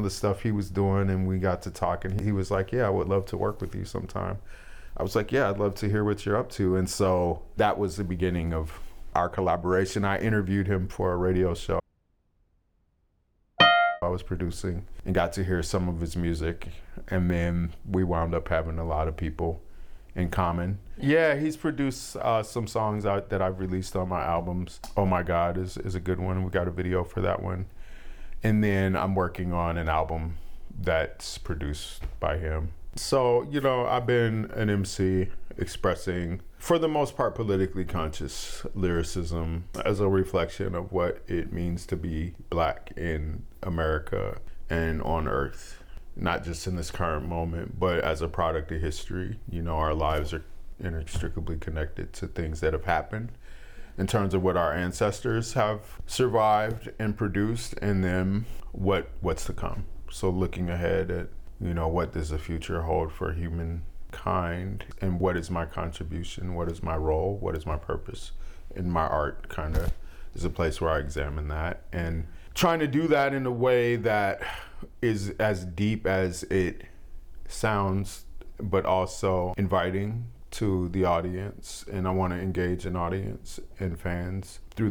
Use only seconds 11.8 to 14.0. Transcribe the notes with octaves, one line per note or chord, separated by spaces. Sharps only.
D#5 F5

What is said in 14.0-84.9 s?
I was producing and got to hear some of his music. And then we wound up having a lot of people in common. Yeah, he's produced uh, some songs out that I've released on my albums. Oh My God is, is a good one. We got a video for that one. And then I'm working on an album that's produced by him. So, you know, I've been an MC expressing, for the most part, politically conscious lyricism as a reflection of what it means to be black in America and on earth. Not just in this current moment, but as a product of history. You know, our lives are inextricably connected to things that have happened in terms of what our ancestors have survived and produced and then what what's to come. So looking ahead at you know, what does the future hold for humankind and what is my contribution? What is my role? What is my purpose? In my art kind of is a place where I examine that and trying to do that in a way that is as deep as it sounds, but also inviting to the audience. And I want to engage an audience and fans through